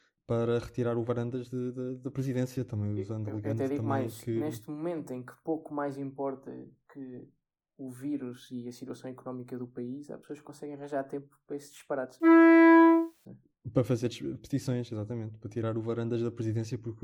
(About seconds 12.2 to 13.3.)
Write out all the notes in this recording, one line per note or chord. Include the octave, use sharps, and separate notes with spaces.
E4